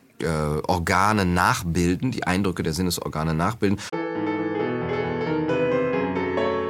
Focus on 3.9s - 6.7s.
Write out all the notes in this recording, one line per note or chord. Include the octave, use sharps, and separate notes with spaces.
E3 A4
G#2
A4
E3
G#4
B2 A4
E2
G#4
A4
E2
A4
D#3 A#4
C3 B4
C3 C5
F#2 G#4
F#3 A4
A3 C#5